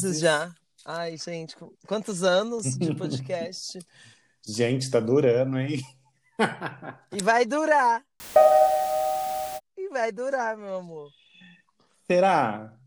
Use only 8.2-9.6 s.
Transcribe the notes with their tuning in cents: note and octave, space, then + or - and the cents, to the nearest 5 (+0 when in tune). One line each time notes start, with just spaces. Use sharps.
D#5 +0 F#5 +45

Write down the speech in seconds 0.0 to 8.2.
meses já? Ai, gente, quantos anos de podcast? Gente, tá durando, hein? e vai durar.